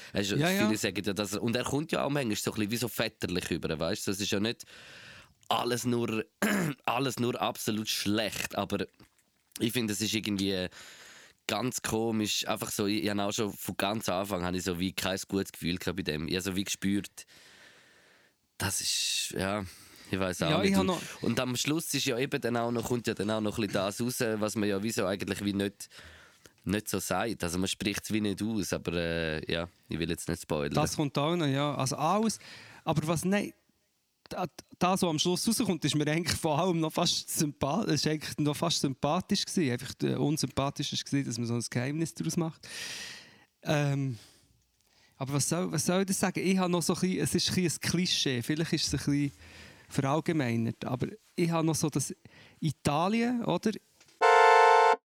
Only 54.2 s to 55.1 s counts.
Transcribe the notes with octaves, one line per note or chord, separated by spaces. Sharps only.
A4 A#4 C5 F5 F#5 A5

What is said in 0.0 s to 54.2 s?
ist, Ja, ja. viele sagen ja, dass er, und er kommt ja auch manchmal so ein bisschen wie so väterlich über, weißt du, es ist ja nicht alles nur, alles nur absolut schlecht, aber ich finde, es ist irgendwie ganz komisch. Einfach so, ich, ich habe auch schon von ganz Anfang habe ich so wie kein gutes Gefühl bei dem. Ich habe so wie gespürt, das ist, ja, ich weiß auch Ja, ich nicht. Und, und am Schluss ist ja eben dann auch noch, kommt ja dann auch noch ein bisschen das raus, was man ja wie so eigentlich wie nicht, nicht so sagt. Also man spricht es wie nicht aus, aber äh, ja, ich will jetzt nicht spoilern. Das kommt auch noch, ja. Also alles. Aber was nein, da, da so am Schluss rauskommt, ist mir eigentlich vor allem noch fast sympathisch, eigentlich noch fast sympathisch gewesen. Einfach äh, unsympathisch ist gewesen, dass man so ein Geheimnis daraus macht. Ähm, aber was soll, was soll ich das sagen? Ich habe noch so ein bisschen, es ist ein, bisschen ein Klischee, vielleicht ist es ein bisschen verallgemeinert, aber ich habe noch so das Italien, oder?